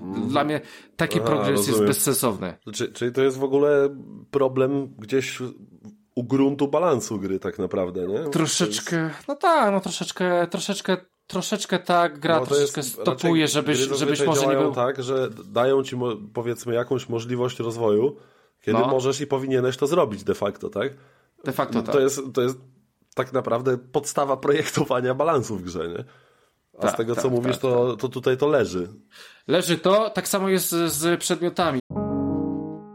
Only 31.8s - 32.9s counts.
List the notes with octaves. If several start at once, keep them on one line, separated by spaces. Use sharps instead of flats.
F#1
G#3
F#2
D#3